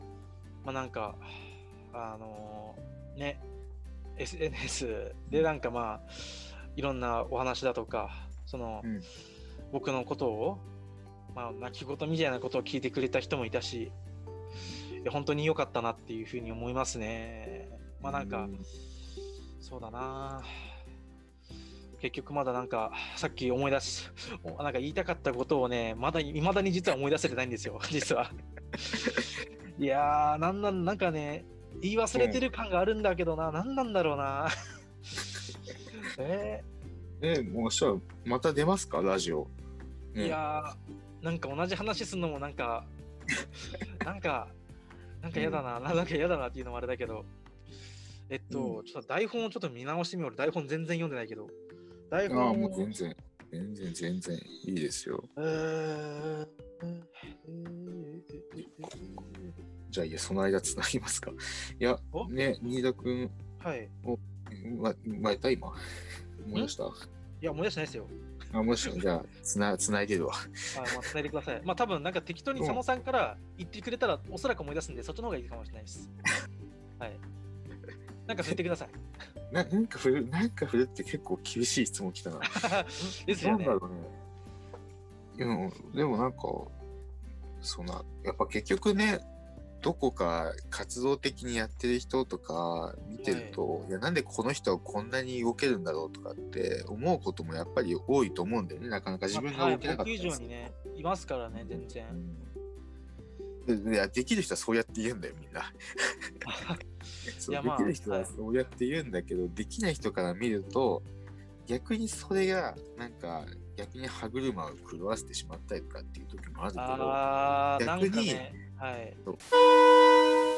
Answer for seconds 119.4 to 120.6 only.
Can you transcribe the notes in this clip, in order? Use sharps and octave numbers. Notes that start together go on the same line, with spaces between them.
D#4 B4